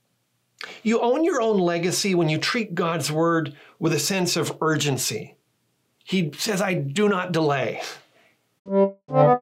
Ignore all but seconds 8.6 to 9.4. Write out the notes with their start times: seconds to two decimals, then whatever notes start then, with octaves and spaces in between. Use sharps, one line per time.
8.68 G3
9.11 D3 C4
9.22 B3